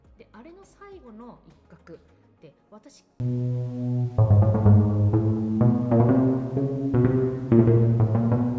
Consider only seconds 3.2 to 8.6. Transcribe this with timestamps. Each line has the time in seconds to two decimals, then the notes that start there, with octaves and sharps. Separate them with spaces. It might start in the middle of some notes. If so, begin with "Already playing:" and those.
Already playing: B2
4.18 A2
4.30 G#2
4.42 A2
4.54 A2
4.66 G#2
5.13 A2
5.61 B2
5.91 A#2
6.00 B2
6.09 C3
6.57 C#3
6.94 B2
7.04 C3
7.52 A#2
7.59 A2
7.67 A#2
8.00 A2
8.15 A#2
8.32 B2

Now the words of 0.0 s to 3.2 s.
であれの最後の一画で私